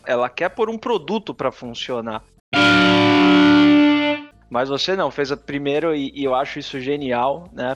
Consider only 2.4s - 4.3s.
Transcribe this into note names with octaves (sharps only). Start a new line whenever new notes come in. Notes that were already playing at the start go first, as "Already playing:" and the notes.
F#3 D4 F#4 F5